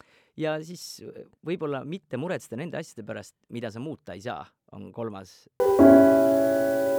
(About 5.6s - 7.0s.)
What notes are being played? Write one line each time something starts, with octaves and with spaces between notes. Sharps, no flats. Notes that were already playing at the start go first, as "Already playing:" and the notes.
Already playing: G4 B4
C#4 E4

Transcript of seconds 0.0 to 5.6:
ja siis võib-olla mitte muretseda nende asjade pärast, mida sa muuta ei saa, on kolmas